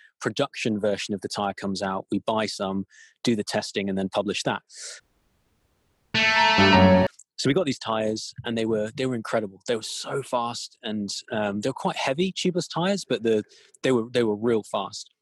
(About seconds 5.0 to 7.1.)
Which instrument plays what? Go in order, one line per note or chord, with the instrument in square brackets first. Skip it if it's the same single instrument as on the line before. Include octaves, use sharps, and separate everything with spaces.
[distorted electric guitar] A3
[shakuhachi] A#5
[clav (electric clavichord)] G2 [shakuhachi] G4
[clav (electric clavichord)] F#2 A#5 [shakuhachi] C#5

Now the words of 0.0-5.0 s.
production version of the tire comes out, we buy some, do the testing, and then publish that.